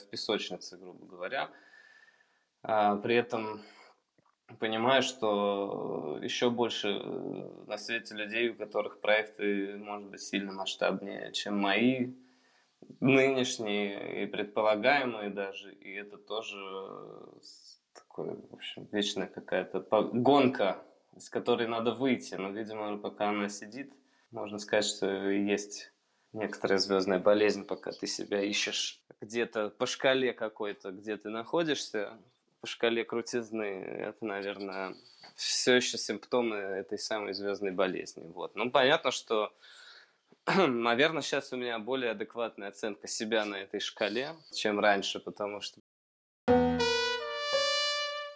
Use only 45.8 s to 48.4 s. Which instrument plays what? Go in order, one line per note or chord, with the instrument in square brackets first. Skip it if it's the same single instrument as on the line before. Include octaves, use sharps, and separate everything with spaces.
[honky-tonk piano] E2 B3
[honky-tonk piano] A#4 [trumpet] B4
[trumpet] D5
[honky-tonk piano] C#5